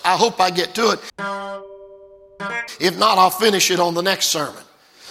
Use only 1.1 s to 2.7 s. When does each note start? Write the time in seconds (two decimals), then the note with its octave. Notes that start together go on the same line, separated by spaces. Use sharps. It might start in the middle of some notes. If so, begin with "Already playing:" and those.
1.18 G3
2.40 G3
2.49 A#3